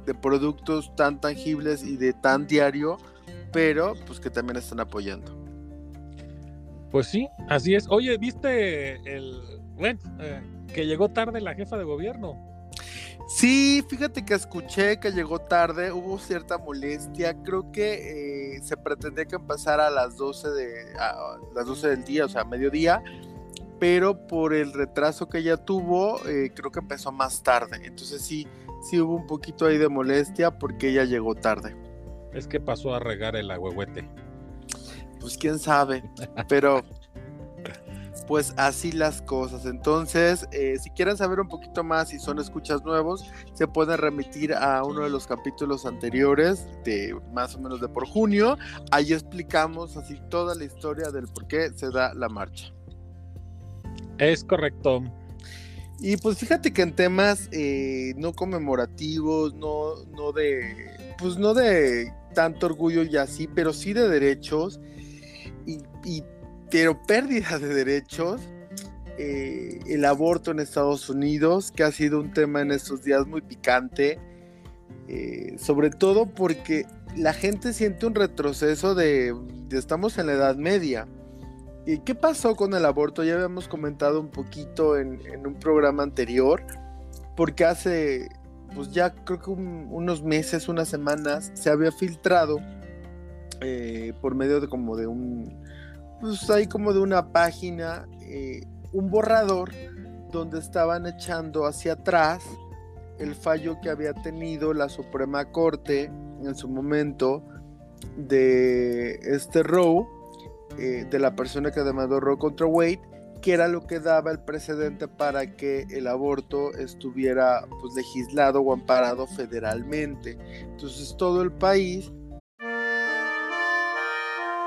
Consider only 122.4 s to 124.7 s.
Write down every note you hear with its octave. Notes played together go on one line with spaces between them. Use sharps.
A#3 D5
D#4 A4
F4 D5
A#4 D5 D#5 G5
F4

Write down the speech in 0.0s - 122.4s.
productos tan tangibles y de tan diario, pero pues que también están apoyando. Pues sí, así es. Oye, ¿viste el, bueno, eh, que llegó tarde la jefa de gobierno? Sí, fíjate que escuché que llegó tarde, hubo cierta molestia, creo que eh, se pretendía que empezara a las 12 de a las 12 del día, o sea, mediodía, pero por el retraso que ella tuvo, eh, creo que empezó más tarde. Entonces sí, sí hubo un poquito ahí de molestia porque ella llegó tarde. Es que pasó a regar el agüehuete pues quién sabe, pero pues así las cosas. Entonces, eh, si quieren saber un poquito más y son escuchas nuevos, se pueden remitir a uno de los capítulos anteriores de más o menos de por junio. Ahí explicamos así toda la historia del por qué se da la marcha. Es correcto. Y pues fíjate que en temas eh, no conmemorativos, no, no de, pues no de tanto orgullo y así, pero sí de derechos y, pero pérdida de derechos, eh, el aborto en Estados Unidos, que ha sido un tema en estos días muy picante, eh, sobre todo porque la gente siente un retroceso de, estamos en la Edad Media. ¿Y qué pasó con el aborto? Ya habíamos comentado un poquito en, un programa anterior, porque hace, pues ya creo que unos meses, unas semanas, se había filtrado eh, por medio de como de un, pues hay como de una página, eh, un borrador donde estaban echando hacia atrás el fallo que había tenido la Suprema Corte en su momento de este Roe, eh, de la persona que demandó Roe contra Wade, que era lo que daba el precedente para que el aborto estuviera pues, legislado o amparado federalmente. Entonces todo el país